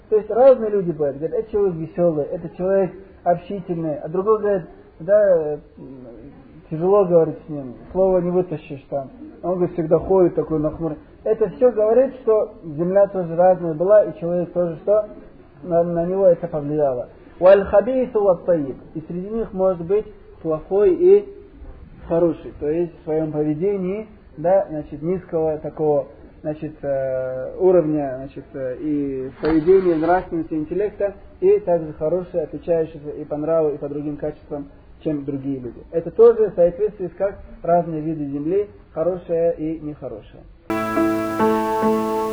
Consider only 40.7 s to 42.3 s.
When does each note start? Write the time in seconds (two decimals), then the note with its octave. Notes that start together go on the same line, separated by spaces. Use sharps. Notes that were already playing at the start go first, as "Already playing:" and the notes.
Already playing: A2 E4
40.96 E4
41.39 A3
41.82 A3